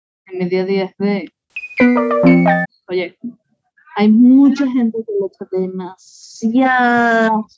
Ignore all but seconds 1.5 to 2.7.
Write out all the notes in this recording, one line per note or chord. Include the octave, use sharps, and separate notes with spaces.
D#7
B3 B4 B6 C7 D7
A#4 D5
D5
F3 C4 C#7
D#5 G5 A6